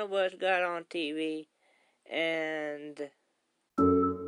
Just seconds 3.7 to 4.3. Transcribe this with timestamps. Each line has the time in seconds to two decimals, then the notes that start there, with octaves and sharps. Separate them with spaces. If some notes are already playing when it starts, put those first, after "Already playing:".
3.78 F#2 A4